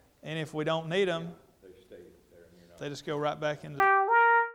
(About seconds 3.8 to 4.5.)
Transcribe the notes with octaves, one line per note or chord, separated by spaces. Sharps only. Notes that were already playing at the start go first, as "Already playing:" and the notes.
Already playing: G4
A#4